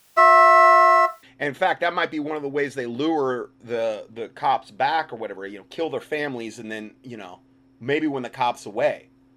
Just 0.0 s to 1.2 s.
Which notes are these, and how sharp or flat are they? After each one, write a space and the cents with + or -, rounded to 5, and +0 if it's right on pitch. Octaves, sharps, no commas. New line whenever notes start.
F4 +40 E5 +0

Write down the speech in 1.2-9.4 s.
in fact, that might be one of the ways they lure the the cops back or whatever. You know, kill their families and then you know maybe when the cops away,